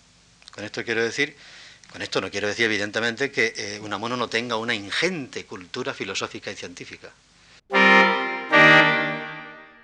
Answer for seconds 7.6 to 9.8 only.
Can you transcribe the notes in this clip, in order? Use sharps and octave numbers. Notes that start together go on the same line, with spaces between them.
G3 C4 F4 A#4
D#3 A#3 D4 G4 A#4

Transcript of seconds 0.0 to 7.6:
Con esto quiero decir, con esto no quiero decir evidentemente que eh, Unamuno no tenga una ingente cultura filosófica y científica,